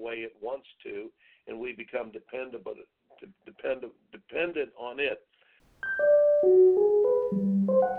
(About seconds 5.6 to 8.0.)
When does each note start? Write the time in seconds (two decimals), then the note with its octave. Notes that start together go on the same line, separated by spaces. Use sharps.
5.83 G6
5.99 D5
6.43 F#4
6.77 G#4
7.04 B4
7.32 G3
7.68 C5
7.82 F#5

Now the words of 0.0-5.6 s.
way it wants to, and we become dependent dependent dependent on it.